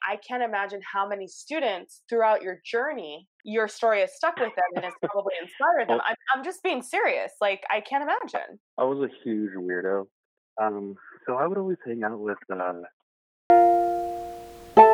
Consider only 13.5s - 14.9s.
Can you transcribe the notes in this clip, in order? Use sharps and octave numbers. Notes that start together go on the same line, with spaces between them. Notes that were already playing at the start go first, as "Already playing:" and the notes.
Already playing: F4 A#4 F5
A4 E5 A5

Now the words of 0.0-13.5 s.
I can't imagine how many students throughout your journey your story has stuck with them and has probably inspired them. I'm, I'm just being serious. Like, I can't imagine. I was a huge weirdo. Um, so I would always hang out with uh, kind